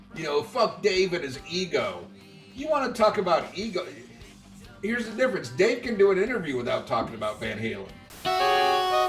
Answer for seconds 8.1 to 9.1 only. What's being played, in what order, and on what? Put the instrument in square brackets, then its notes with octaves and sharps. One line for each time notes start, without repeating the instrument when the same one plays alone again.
[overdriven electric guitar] F#4 [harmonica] E5
[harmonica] G4 G#4 C#5
D#5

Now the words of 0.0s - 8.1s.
You know, fuck Dave and his ego. You want to talk about ego? Here's the difference. Dave can do an interview without talking about Van Halen.